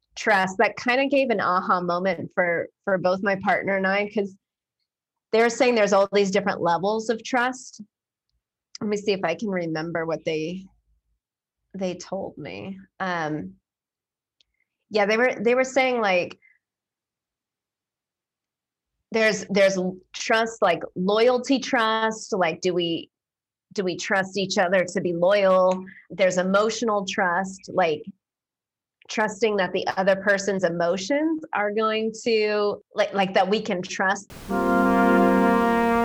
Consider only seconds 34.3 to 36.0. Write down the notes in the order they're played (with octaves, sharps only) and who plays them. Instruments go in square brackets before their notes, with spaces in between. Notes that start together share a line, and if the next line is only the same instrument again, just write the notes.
[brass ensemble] G3 C4 F4 [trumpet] A#3
[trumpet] A#3
A#3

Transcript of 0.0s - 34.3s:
trust that kind of gave an aha moment for for both my partner and I, because they were saying there's all these different levels of trust. Let me see if I can remember what they they told me. Um, yeah they were they were saying like there's there's trust like loyalty trust like do we do we trust each other to be loyal? There's emotional trust like trusting that the other person's emotions are going to like like that we can trust